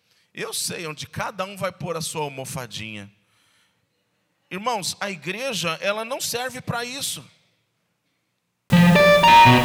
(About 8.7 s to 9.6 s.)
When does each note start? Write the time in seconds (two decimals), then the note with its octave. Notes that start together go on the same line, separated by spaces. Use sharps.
8.73 F3
8.96 D5
9.24 D5 A#5
9.46 B2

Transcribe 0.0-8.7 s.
Eu sei onde cada um vai pôr a sua almofadinha. Irmãos, a igreja, ela não serve para isso.